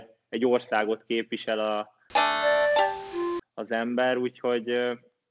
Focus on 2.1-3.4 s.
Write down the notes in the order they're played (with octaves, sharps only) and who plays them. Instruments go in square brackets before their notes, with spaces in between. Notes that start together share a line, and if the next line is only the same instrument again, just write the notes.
[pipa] A3 D4 G#5
[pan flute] D5
[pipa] G4 A5
[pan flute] F4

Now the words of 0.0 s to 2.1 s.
egy országot képvisel a,